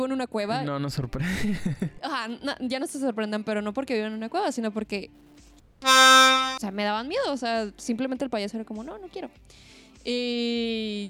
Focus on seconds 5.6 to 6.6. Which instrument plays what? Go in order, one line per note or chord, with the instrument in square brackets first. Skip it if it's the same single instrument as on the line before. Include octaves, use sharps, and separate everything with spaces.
[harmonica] C4